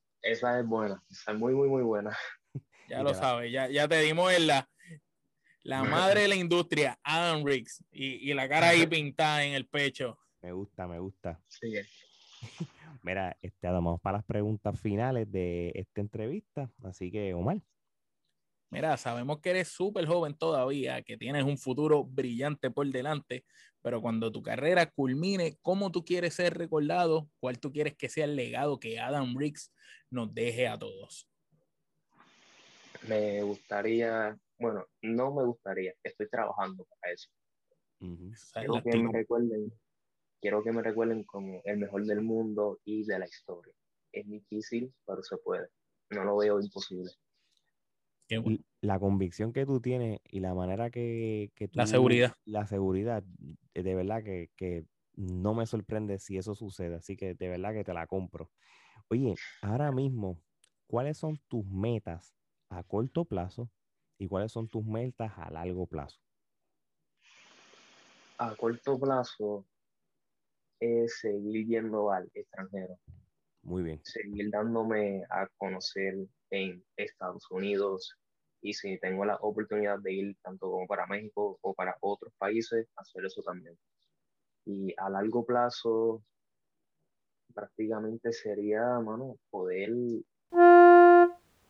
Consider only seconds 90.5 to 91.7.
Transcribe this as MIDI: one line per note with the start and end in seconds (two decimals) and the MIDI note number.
90.55 91.23 65